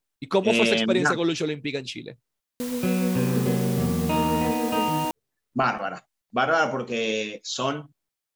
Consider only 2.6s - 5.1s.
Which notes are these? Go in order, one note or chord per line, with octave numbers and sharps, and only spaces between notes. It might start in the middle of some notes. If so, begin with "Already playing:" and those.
Already playing: B3
F#3
C3
A3
F#3 A#3
E2
D#4
B3
A3 D#4
D#3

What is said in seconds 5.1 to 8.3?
Bárbara. Bárbara porque son